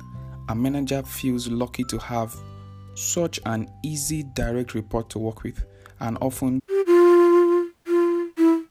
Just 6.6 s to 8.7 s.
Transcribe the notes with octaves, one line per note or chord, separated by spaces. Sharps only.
G4
F4
F4
E4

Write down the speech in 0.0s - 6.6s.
A manager feels lucky to have such an easy direct report to work with and often